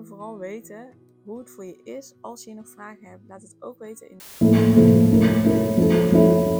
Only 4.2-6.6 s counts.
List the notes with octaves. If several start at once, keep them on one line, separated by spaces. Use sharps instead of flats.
A2 F3 A#3 E4 A4
A2 F3 A#3 E4 A4
A3 C#4 E4 A#4
A3 C#4 E4 A#4
F3 C#4 E4 A4
F3 C#4 E4 A4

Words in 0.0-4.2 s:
vooral weten hoe het voor je is. Als je nog vragen hebt, laat het ook weten in